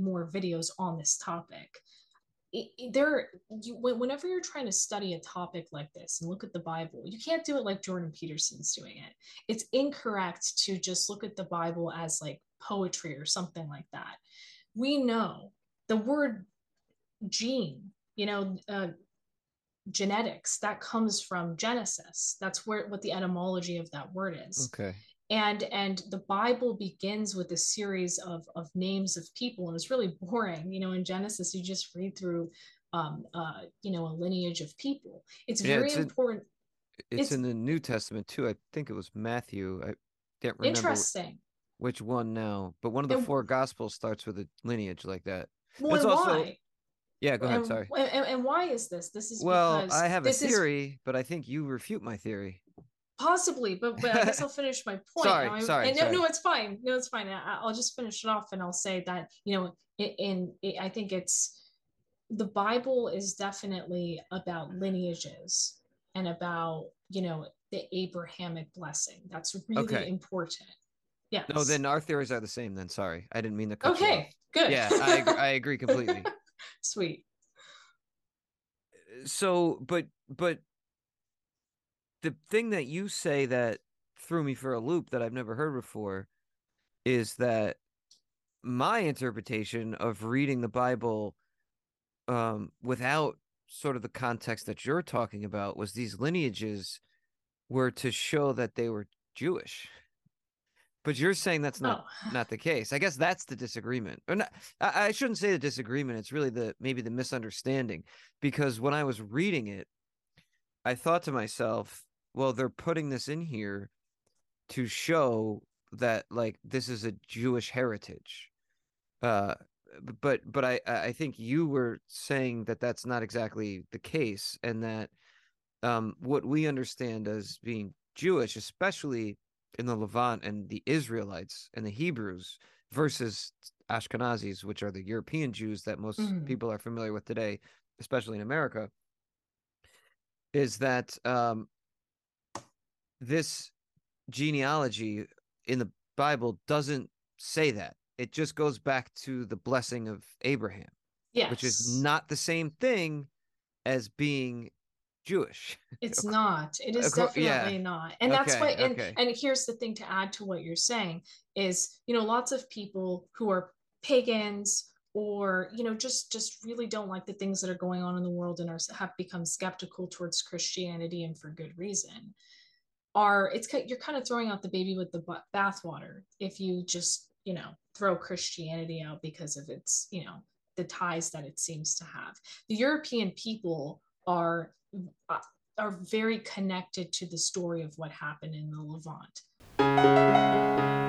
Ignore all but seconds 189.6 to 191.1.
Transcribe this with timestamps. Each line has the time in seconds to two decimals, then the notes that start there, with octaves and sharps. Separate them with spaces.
189.79 C#3 G#5
189.97 F#5
190.04 C#3
190.16 E5
190.28 G#3
190.35 F#5
190.52 G#3
190.78 C#3